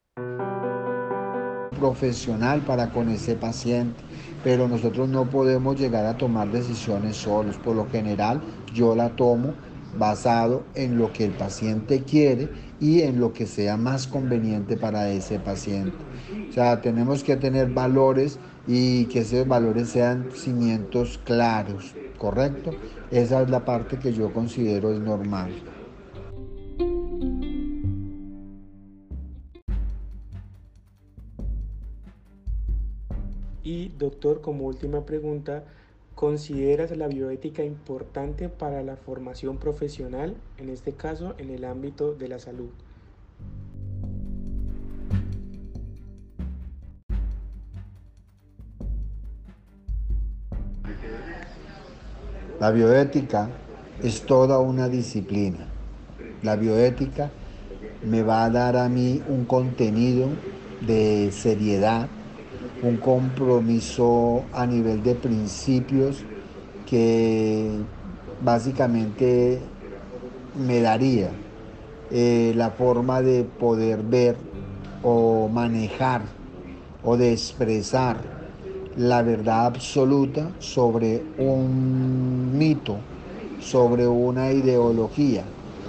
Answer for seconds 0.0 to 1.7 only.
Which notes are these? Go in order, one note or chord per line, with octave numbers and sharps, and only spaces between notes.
B2
G3
B3
B3
G3
B3